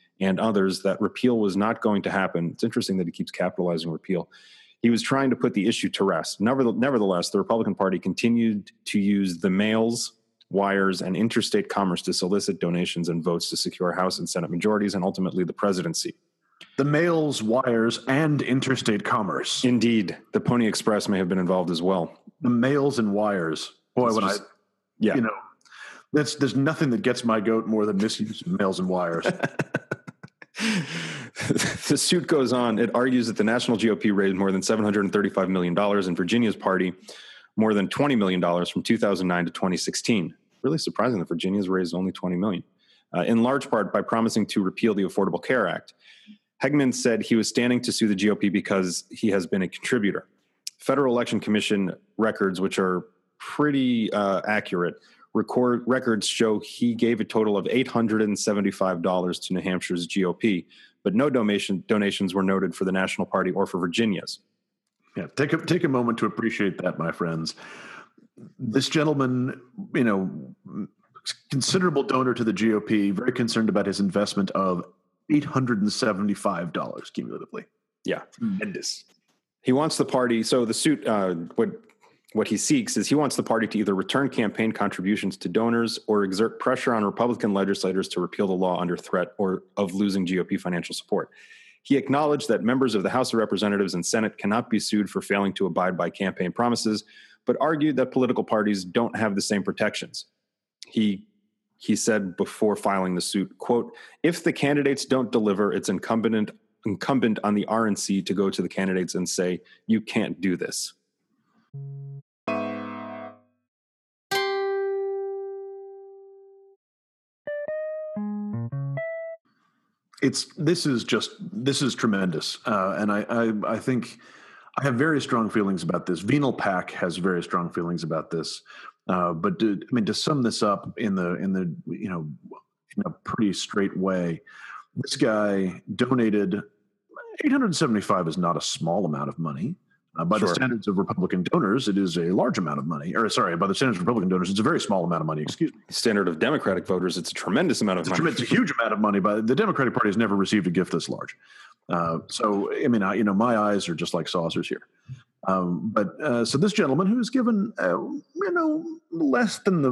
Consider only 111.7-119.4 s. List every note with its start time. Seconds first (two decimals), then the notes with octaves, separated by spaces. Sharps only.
111.74 C#3
112.47 G#2 B3 E5 C#6 D#7
114.31 G4 C6
117.47 D5
117.68 D#5
118.16 G#3
118.53 A#2
118.72 C#3
118.97 E5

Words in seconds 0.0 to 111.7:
and others that repeal was not going to happen. It's interesting that he keeps capitalizing repeal. He was trying to put the issue to rest. Nevertheless, the Republican Party continued to use the mails, wires, and interstate commerce to solicit donations and votes to secure House and Senate majorities and ultimately the presidency. The mails, wires, and interstate commerce. Indeed, the Pony Express may have been involved as well. The mails and wires. Boy, It's when just- I, Yeah. you know, that's there's nothing that gets my goat more than misuse of mails and wires. the suit goes on. It argues that the national GOP raised more than $735 million and Virginia's party more than $20 million from 2009 to 2016. Really surprising that Virginia's raised only 20 million, uh, in large part by promising to repeal the Affordable Care Act. Heghmann said he was standing to sue the GOP because he has been a contributor. Federal Election Commission records, which are pretty uh, accurate, record records show he gave a total of $875 to New Hampshire's GOP, but no donation donations were noted for the National Party or for Virginia's. Yeah, take a take a moment to appreciate that, my friends. This gentleman, you know, considerable donor to the GOP, very concerned about his investment of eight hundred and seventy-five dollars cumulatively. Yeah. Tremendous. He wants the party. So the suit, uh, what what he seeks is he wants the party to either return campaign contributions to donors or exert pressure on Republican legislators to repeal the law under threat or of losing GOP financial support. He acknowledged that members of the House of Representatives and Senate cannot be sued for failing to abide by campaign promises, but argued that political parties don't have the same protections. He he said before filing the suit, quote, if the candidates don't deliver, it's incumbent incumbent on the RNC to go to the candidates and say, you can't do this.